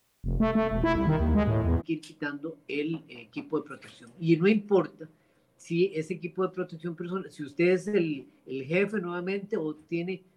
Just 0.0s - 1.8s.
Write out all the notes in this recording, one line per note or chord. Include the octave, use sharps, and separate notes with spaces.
F1
A3
A3
E1
E4
C2
D#3
D#2
G#3
A2
E2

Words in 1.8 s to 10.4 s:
que ir quitando el equipo de protección. Y no importa si ese equipo de protección personal, si usted es el, el jefe nuevamente o tiene